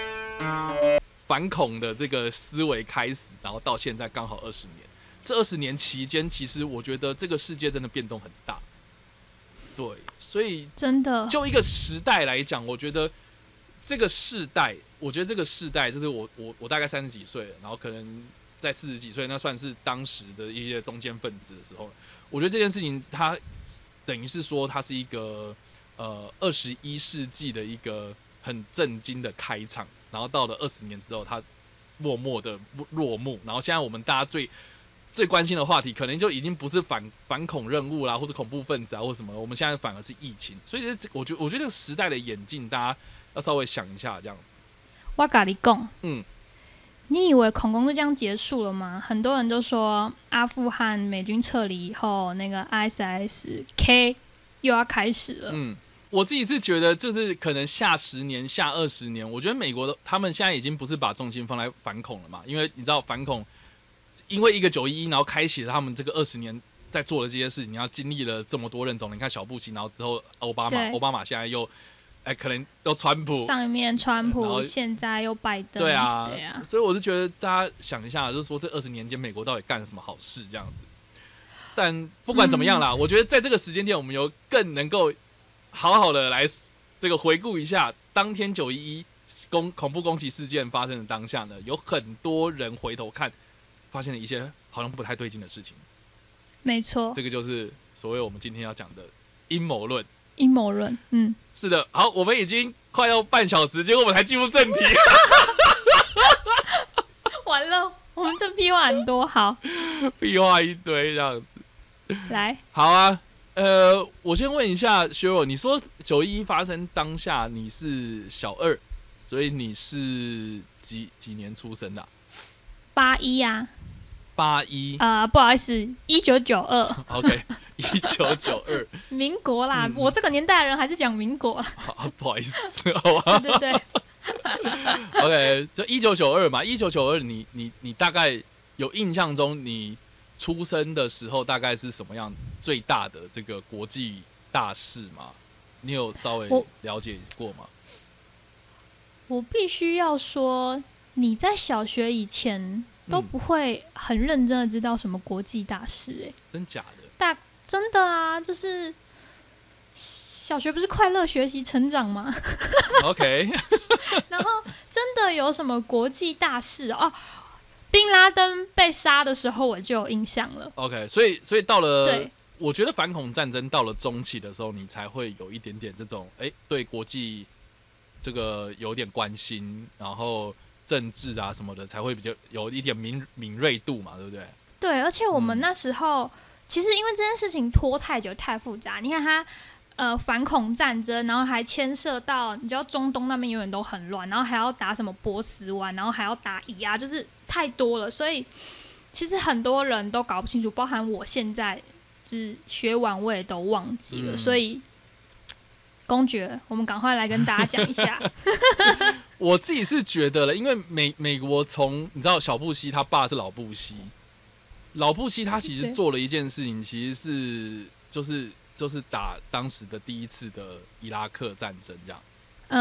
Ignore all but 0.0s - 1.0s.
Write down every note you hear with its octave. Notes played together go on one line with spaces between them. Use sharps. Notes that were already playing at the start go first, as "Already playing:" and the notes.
Already playing: A3
D#3
D3
D3